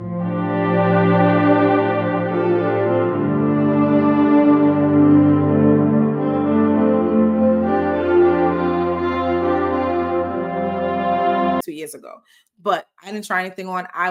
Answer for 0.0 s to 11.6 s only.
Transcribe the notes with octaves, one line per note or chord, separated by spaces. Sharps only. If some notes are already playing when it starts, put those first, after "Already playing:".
Already playing: A2 F3
D4 G4
F4 A4
D4 G4
C4 F4
G2 D3 G3 A3 D4
C4
A3
A3
C4
A3 D4
F2 F3 C4
A3
C4
D4 G4
F4 A4
D4 G4
C4 F4
C4 F4
D4 G4
C4 F4
C4
F2 C3 G3 C4 F4